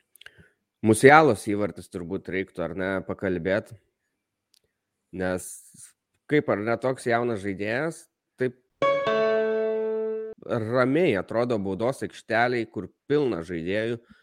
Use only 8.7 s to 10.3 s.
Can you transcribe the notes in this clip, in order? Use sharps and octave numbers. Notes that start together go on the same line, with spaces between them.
C#5
A3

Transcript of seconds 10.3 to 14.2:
ramiai atrodo baudos aikšteliai, kur pilna žaidėjų,